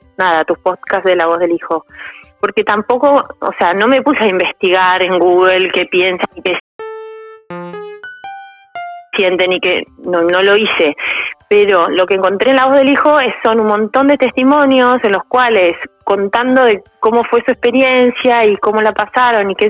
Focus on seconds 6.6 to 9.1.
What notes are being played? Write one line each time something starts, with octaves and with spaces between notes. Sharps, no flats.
A4
F3
G#4
F#6
G5
F5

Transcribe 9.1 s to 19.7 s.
sienten y que no, no lo hice, pero lo que encontré en la voz del hijo es, son un montón de testimonios en los cuales contando de cómo fue su experiencia y cómo la pasaron y qué